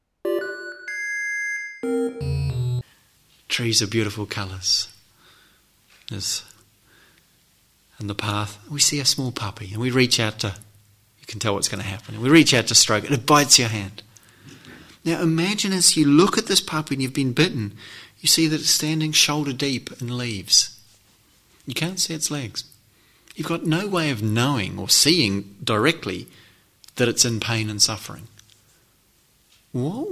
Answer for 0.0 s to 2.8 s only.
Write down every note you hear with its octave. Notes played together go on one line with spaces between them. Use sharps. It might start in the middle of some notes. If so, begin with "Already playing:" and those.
F4 G4 D5
F#6
G#6 C7
C4 A#4
E2 C#3
B2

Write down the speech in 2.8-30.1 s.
trees are beautiful colours. There's, and the path, we see a small puppy, and we reach out to, you can tell what's going to happen, and we reach out to stroke it, it bites your hand. Now imagine as you look at this puppy and you've been bitten, you see that it's standing shoulder deep in leaves. You can't see its legs. You've got no way of knowing or seeing directly that it's in pain and suffering. What